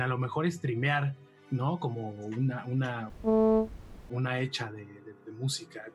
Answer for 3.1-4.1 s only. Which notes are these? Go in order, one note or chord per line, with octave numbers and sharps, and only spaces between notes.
A3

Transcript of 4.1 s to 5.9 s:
una hecha de, música,